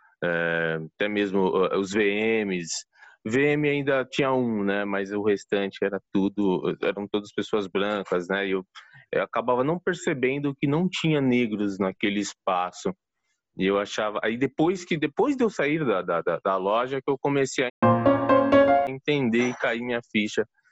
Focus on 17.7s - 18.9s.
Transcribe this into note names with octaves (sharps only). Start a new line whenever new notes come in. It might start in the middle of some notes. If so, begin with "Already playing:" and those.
A#2 C5
C#4 C#5
C#4 C5
C#4 C#5
F5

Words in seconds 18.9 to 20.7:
entender e cair minha ficha,